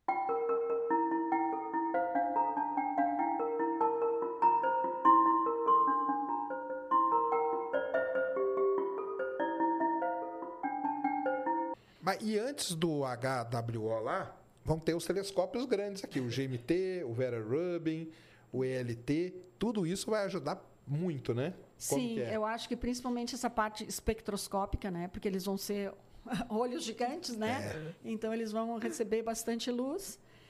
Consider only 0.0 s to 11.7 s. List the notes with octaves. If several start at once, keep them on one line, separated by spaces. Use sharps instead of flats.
F4 G5
A#4
A#4
A#4
E4
E4
E4 G5
A4
E4
C5 F5
D4 F5
A4 A#5
D4 A5
D4 G5
D4 F5
E4 G5
A#4
E4
A#4 A5
A#4
F4
F4 A#5
C5
F4
E4 C6
E4
A#4
A4 C6
D4
D4
F4 A#5
C5
C5
E4 C6
A#4 A#5
A#4 G5
F4
C5 D5
C5 E5
C5
G4
G4
F4
A4
C5
E4 D5
E4
E4 E5
C5 F5
A4
F4
D4 G5
D4 A5
D4 G5
C5
E4